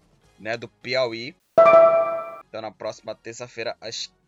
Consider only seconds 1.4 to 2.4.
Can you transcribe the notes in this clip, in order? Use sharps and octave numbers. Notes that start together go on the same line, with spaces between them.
E5
D6
E5